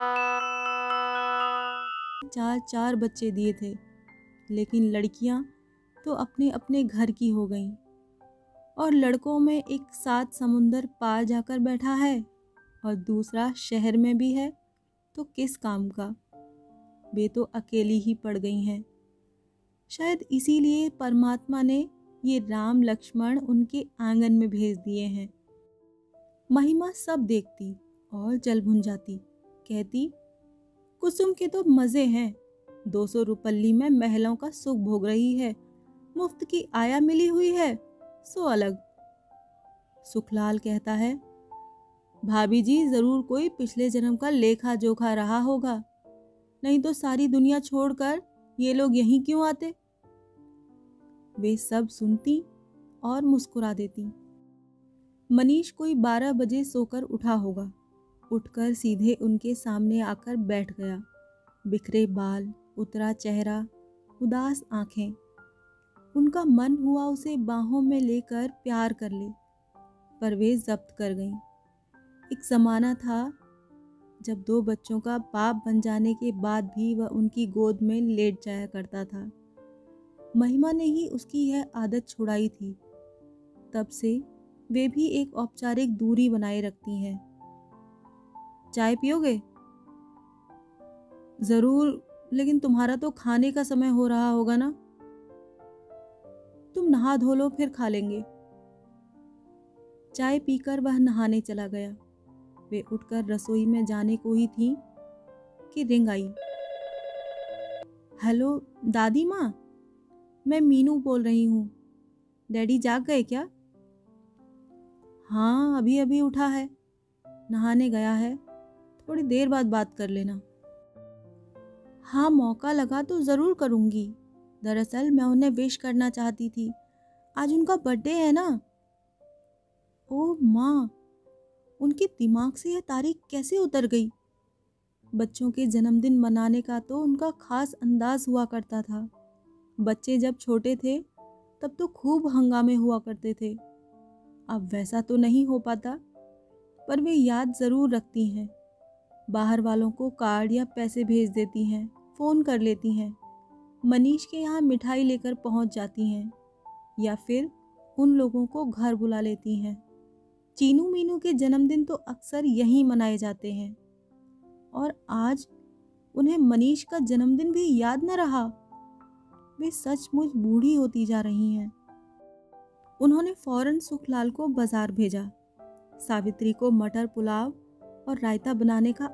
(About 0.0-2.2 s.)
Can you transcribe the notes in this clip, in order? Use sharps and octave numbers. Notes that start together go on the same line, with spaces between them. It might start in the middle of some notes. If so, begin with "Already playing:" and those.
Already playing: B3 E6
E7
B3 E6
E6
E6
F#6
D#6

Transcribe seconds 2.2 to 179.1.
चार चार बच्चे दिए थे, लेकिन लड़कियाँ तो अपने अपने घर की हो गईं। और लड़कों में एक साथ समुंदर पार जाकर बैठा है और दूसरा शहर में भी है तो किस काम का? वे तो अकेली ही पड़ गई हैं। शायद इसीलिए परमात्मा ने ये राम लक्ष्मण उनके आँगन में भेज दिए हैं। महिमा सब देखती और जल भुन जाती कहती, कुसुम के तो मज़े हैं, दो सौ रुपल्ली में महलों का सुख भोग रही है मुफ़्त की आया मिली हुई है? सो अलग। सुखलाल कहता है, भाभी जी, ज़रूर कोई पिछले जन्म का लेखा जोखा रहा होगा। नहीं तो सारी दुनिया छोड़कर ये लोग यहीं क्यों आते? वे सब सुनती और मुस्कुरा देती। मनीष कोई बारह बजे सोकर उठा होगा। उठकर सीधे उनके सामने आकर बैठ गया। बिखरे बाल, उतरा चेहरा, उदास आँखें। उनका मन हुआ उसे बाहों में लेकर प्यार कर ले, पर वे जब्त कर गईं। एक ज़माना था जब दो बच्चों का बाप बन जाने के बाद भी वह उनकी गोद में लेट जाया करता था। महिमा ने ही उसकी यह आदत छुड़ाई थी। तब से वे भी एक औपचारिक दूरी बनाए रखती हैं। चाय पियोगे? ज़रूर, लेकिन तुम्हारा तो खाने का समय हो रहा होगा ना। तुम नहा धो लो, फिर खा लेंगे। चाय पीकर वह नहाने चला गया। वे उठकर रसोई में जाने को ही थी कि रिंग आई। हेलो, दादी माँ? मैं मीनू बोल रही हूँ। डैडी जाग गए क्या? हाँ अभी अभी उठा है। नहाने गया है। थोड़ी देर बाद बात कर लेना। हाँ मौका लगा तो ज़रूर करूँगी। दरअसल मैं उन्हें विश करना चाहती थी। आज उनका बर्थडे है ना? ओ माँ, उनके दिमाग से यह तारीख कैसे उतर गई? बच्चों के जन्मदिन मनाने का तो उनका खास अंदाज हुआ करता था। बच्चे जब छोटे थे, तब तो खूब हंगामे हुआ करते थे। अब वैसा तो नहीं हो पाता, पर वे याद ज़रूर रखती हैं। बाहर वालों को कार्ड या पैसे भेज देती हैं, फ़ोन कर लेती हैं। मनीष के यहाँ मिठाई लेकर पहुँच जाती हैं या फिर उन लोगों को घर बुला लेती हैं। चीनू मीनू के जन्मदिन तो अक्सर यहीं मनाए जाते हैं। और आज उन्हें मनीष का जन्मदिन भी याद न रहा। वे सचमुच बूढ़ी होती जा रही हैं। उन्होंने फ़ौरन सुखलाल को बाज़ार भेजा। सावित्री को मटर पुलाव और रायता बनाने का